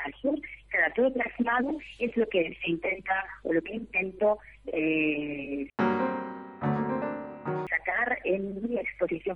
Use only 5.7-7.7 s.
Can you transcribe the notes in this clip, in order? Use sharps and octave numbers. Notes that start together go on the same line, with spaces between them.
G2 F#3 A#3
C4
D2 D3 F#3 A3
A#3
C4
D4
D#3 F#3